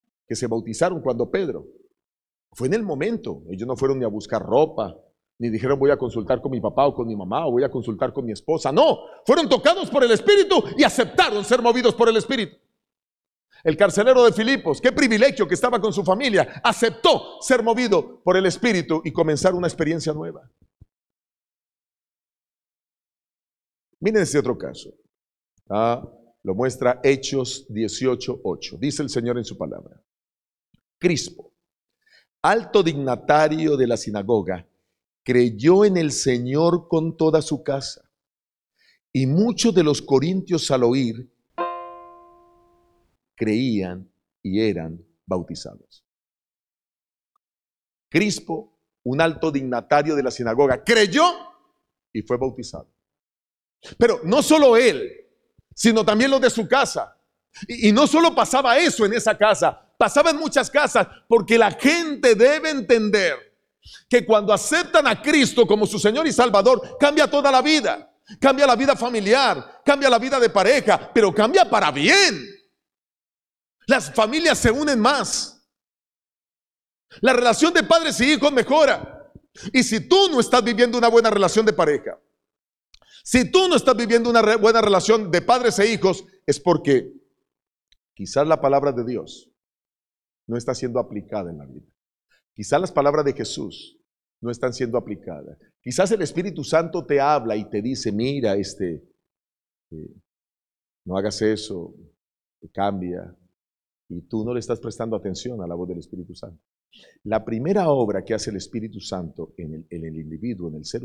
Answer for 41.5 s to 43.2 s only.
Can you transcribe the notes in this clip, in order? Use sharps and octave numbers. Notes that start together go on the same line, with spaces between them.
F4 C5 D#5